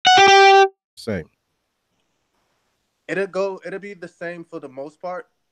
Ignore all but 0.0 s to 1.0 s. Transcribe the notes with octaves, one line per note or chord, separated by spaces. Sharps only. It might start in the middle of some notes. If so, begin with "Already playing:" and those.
F#5
G4
G4